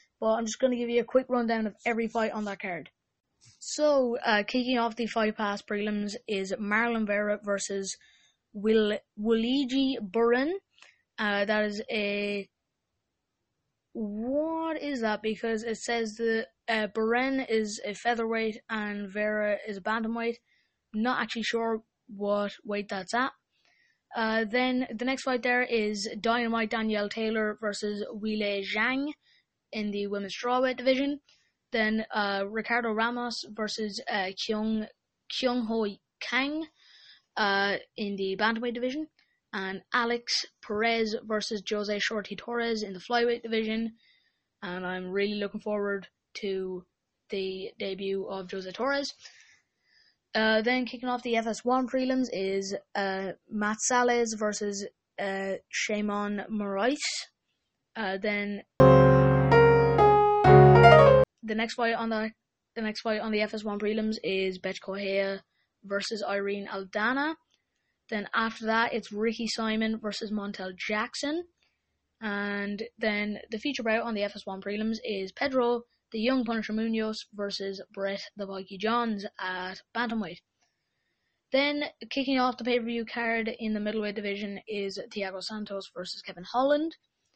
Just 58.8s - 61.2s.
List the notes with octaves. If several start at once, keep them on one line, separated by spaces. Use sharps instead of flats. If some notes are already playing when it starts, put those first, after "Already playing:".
Already playing: C#2 C#3 F#3 C4 C5
A#4
G#4
C#2 C#3 G#3 F#4
A#4
F5
D#5
C#5
C5